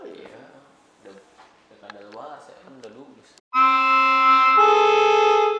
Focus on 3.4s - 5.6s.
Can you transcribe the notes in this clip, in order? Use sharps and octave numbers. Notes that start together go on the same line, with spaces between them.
C6 E6
G#4 A4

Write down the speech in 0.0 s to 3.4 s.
Iya. Udah, udah kada luar, saya kan udah lulus.